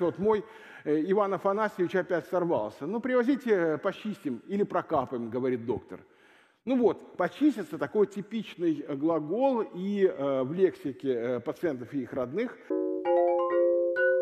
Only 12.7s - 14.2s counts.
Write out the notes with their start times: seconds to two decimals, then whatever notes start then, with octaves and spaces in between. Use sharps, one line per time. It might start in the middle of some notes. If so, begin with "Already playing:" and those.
Already playing: D#4 F#4 A#4 C#5
13.05 F4 C5 G#5
13.17 F5
13.28 G#5
13.39 C6
13.50 F4 G#4 C5
13.96 F#4 C5 F#6